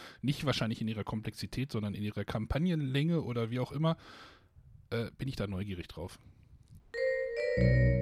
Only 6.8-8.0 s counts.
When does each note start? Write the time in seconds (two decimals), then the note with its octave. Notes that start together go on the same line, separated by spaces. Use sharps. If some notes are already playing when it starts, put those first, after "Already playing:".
6.94 A#4 C5
7.37 A#4 B4 D5
7.57 B1 A#4 C#5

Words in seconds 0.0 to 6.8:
nicht wahrscheinlich in ihrer Komplexität, sondern in ihrer Kampagnenlänge oder wie auch immer, äh, bin ich da neugierig drauf.